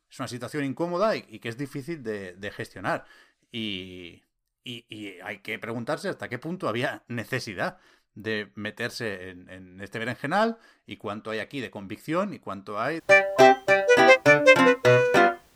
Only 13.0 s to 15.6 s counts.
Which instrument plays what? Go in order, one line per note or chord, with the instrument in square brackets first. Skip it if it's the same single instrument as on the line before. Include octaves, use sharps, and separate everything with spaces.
[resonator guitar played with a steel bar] G3 [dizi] D5
[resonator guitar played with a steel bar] C4 G4 [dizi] E5
[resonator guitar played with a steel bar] G3 [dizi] D5
[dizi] B4
[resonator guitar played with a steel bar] B3 E4 G4
[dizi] C5
[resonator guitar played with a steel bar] D3 [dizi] D5
[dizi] C5
[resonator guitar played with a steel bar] F3 C4
[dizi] B4
[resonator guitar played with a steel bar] B2 [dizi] B4
[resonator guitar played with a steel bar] G3 B3 F4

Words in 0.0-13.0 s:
es una situación incómoda y, y que es difícil de, de gestionar. Y, y, y, hay que preguntarse hasta qué punto había necesidad de meterse en, en, este berenjenal y cuánto hay aquí de convicción y cuánto hay